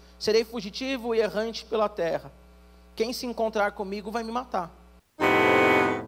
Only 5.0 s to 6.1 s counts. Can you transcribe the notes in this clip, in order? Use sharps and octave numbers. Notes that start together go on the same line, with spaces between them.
F2 A2 C3 B3 D#4